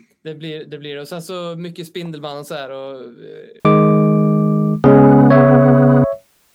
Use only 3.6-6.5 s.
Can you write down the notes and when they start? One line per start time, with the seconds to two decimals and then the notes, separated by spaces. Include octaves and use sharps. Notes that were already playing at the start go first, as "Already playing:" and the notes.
3.65 D#3 G#3 D6
4.84 C#3 G#3 B3 C#4 G#4
5.30 C#5 E5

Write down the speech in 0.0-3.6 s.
Det blir det. Blir. Och sen så mycket Spindelmannen och så här och, eh,